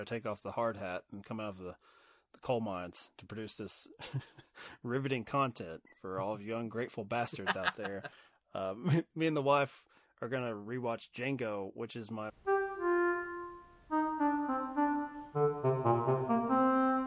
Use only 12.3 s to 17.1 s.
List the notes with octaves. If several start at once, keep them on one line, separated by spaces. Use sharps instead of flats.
G4
F4
D#4
D4
C4
D4
D3
C3
A#2
C3
A#3
C4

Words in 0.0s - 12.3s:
I take off the hard hat and come out of the, the coal mines to produce this riveting content for all of you ungrateful bastards out there, uh, me, me and the wife are gonna rewatch Django, which is my